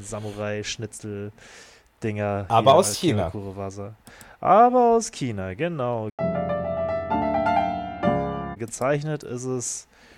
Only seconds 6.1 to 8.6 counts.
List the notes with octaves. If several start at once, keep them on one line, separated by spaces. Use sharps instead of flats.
F1 F2 C#3 G3 C#4 E5
D5 F5
D5
E5
E5
E5
D2 D3 A3 D4 F5 A5
E5
E5 G5
F5 A5
E5 G5
C#2 C#3 F3 D5 F5